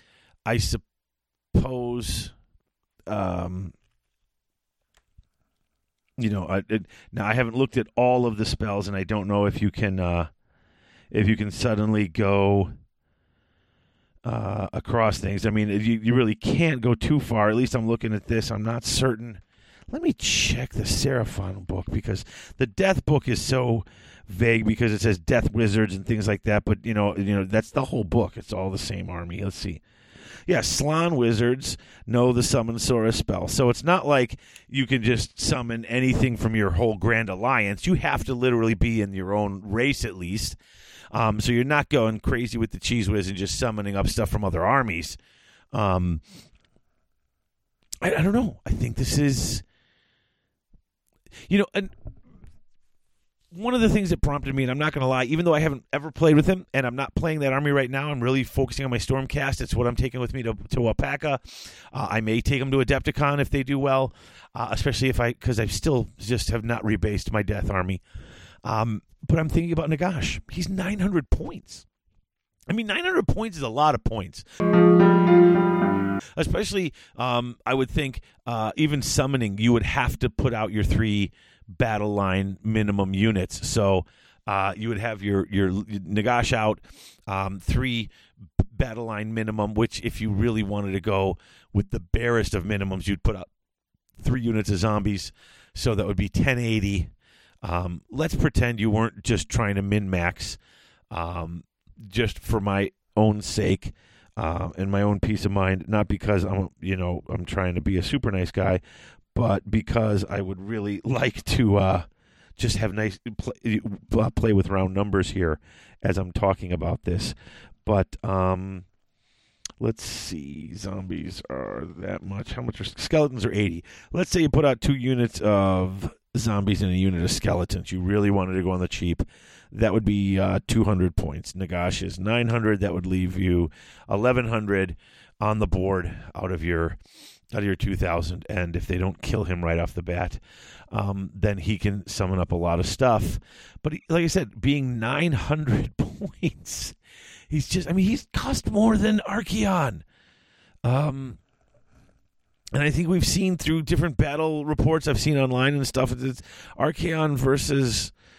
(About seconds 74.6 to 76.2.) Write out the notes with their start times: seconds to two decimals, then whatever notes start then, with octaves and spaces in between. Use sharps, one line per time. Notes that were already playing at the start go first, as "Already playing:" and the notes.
Already playing: F3 G#3 G#4
74.73 F3
75.00 G3
75.27 F4
75.55 G3
75.81 G2